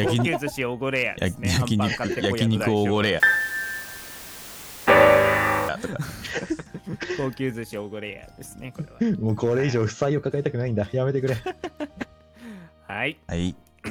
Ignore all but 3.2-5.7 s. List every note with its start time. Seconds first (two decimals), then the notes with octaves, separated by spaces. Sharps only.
3.23 G6 A6
4.87 G#1 D#2 G4 B4 C#5 D5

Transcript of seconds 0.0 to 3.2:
き、焼きおごれや。焼ハンバーグ買って肉、おごれや。